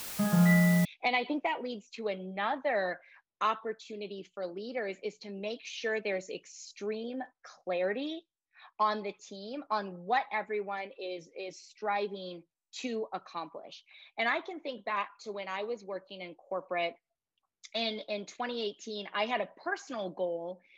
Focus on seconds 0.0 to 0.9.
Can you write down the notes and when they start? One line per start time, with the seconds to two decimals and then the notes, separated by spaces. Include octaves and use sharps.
0.19 G#3
0.32 F3
0.45 B6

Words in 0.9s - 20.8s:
And I think that leads to another opportunity for leaders is to make sure there's extreme clarity on the team on what everyone is is striving to accomplish. And I can think back to when I was working in corporate and in 2018 I had a personal goal